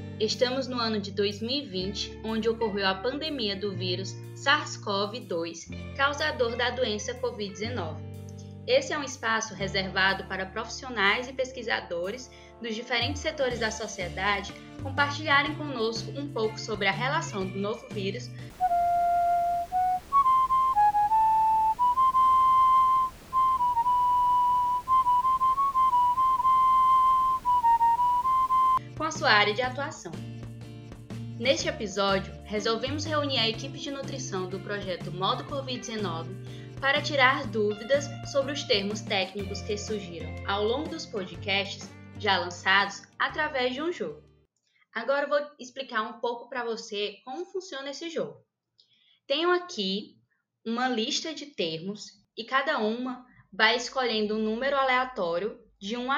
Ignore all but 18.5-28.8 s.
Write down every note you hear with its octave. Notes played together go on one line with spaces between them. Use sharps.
F#5
F5
F#5
C#6
C6
C6
G#5
G#5
A5
B5
C6
C6
C6
B5
A#5
B5
C6
B5
C6
C6
C#6
C6
B5
C6
B5
C6
B5
A#5
A#5
B5
C6
C6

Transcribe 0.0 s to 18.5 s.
estamos no ano de 2020, onde ocorreu a pandemia do vírus SARS-CoV-2, causador da doença Covid-19. Esse é um espaço reservado para profissionais e pesquisadores dos diferentes setores da sociedade compartilharem conosco um pouco sobre a relação do novo vírus